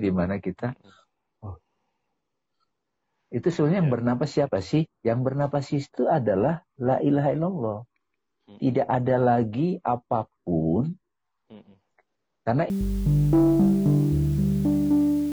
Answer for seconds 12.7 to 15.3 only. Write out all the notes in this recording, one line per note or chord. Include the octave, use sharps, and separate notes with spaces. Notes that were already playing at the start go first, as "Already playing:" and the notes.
Already playing: G3
G1
D3
E4
G3
D3
D2
G3
D4
D4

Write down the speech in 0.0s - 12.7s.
di mana kita oh, itu sebenarnya yang bernapas siapa sih? Yang bernapas itu adalah la ilaha illallah. Tidak ada lagi apa pun. Karena